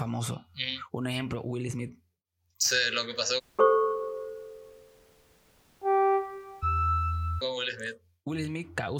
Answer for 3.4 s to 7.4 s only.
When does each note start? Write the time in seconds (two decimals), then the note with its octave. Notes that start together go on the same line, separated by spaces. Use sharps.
3.59 G4 A4 C5 C#6
5.84 G4
6.63 E2 E6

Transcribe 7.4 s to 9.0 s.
con Will Smith. Will Smith cagó